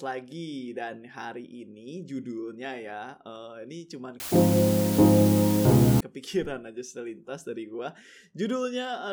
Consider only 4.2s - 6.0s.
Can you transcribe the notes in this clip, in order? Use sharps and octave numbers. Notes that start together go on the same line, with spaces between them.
G#2 F3 G#3 C4 D#4
G#2 F3 G#3 C4 D#4
C#2 B2 G#3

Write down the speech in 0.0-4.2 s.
lagi dan hari ini judulnya ya, uh, ini cuman